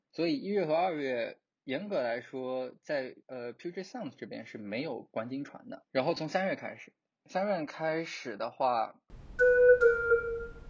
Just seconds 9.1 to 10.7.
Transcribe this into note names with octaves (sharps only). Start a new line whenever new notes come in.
B4
A#4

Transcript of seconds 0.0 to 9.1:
所以一月和二月。严格来说，在呃 Puget Sound 这边是没有观鲸船的。然后从三月开始，三月开始的话。